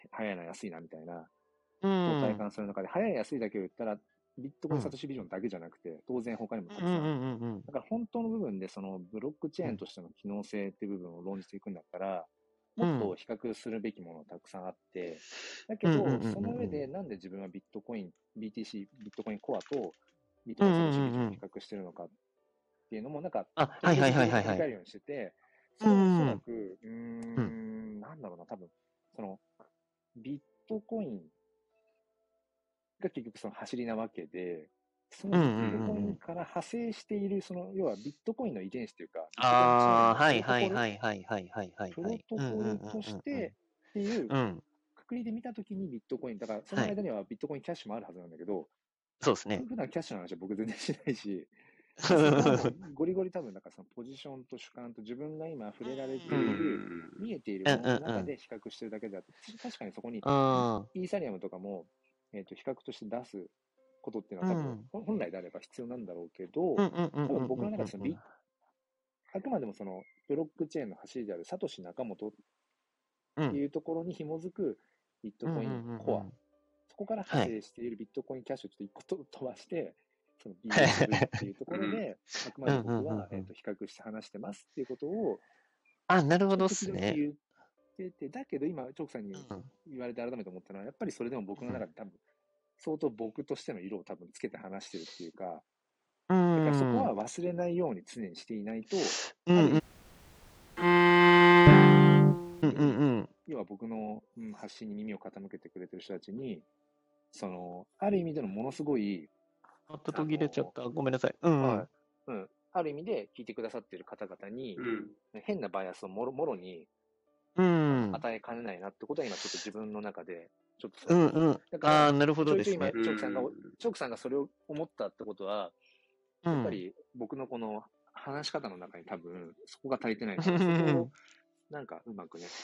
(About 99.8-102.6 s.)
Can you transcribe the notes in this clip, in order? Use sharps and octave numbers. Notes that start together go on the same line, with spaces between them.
F3
D3 G3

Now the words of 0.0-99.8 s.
早いな、安いな、みたいな、うこう体ん。感する中で、早い安いだけを言ったら、ビットコインサトシビジョンだけじゃなくて、当然他にもたくさんうんうんうんうん。だから本当の部分で、そのブロックチェーンとしての機能性っていう部分を論じていくんだったら、もっと比較するべきものがたくさんあって、だけどうんうんうんうん、その上でなんで自分はビットコイン、BTC、ビットコインコアと ビットコインサトシビジョンを比較してるのかっていうのも、なんか、あ、はいはいはいはいはい。るようにしてて、おそらく、うーん、なんだろうな、多分、その、ビットコインが結局その走りなわけで、そのビットコインから派生している、その、要はビットコインの遺伝子というか、ああ、はいはいはいはいはいはいはい。プロトコルとしてっていううん。くくりで見たときにビットコイン、だからその間にはビットコインキャッシュもあるはずなんだけど、そうですね。普段キャッシュの話は僕全然しないし、ゴリゴリ多分、だからそのポジションと主観と自分が今触れられている、見えているものの中で比較してるだけであって、確かにそこにあイーサリアムとかも、えっと比較として出すことっていうのは多分、本来であれば必要なんだろうけど、多分うん。僕の中でそのビあくまでもそのブロックチェーンの走りであるサトシ・ナカモトっていうところに紐づくビットコインコア、そこから派生しているビットコインキャッシュをちょっと一個と飛ばして、その BSV っていうところで、あくまで僕は、えっと比較して話してますっていうことを、あ、なるほどっ時すね。々言ってて、だけど今、チョークさんにうん言われて改めて思ったのは、やっぱりそれでも僕の中で多分、相当僕としての色を多分つけて話してるっていうか、うだからん。そこは忘れないように常にしていないと。